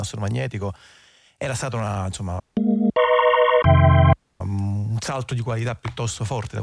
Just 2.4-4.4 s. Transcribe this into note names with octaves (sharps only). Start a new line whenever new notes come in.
G#3 A#3
B4 D#5 A#5 C6 C#6
F2 C3 D#3 E5 G5 C6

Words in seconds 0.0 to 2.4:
nastro magnetico era stato una, insomma,